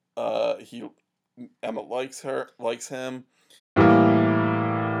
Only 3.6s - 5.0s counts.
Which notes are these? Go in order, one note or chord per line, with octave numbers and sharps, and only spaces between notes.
A2 E3 G3 A#3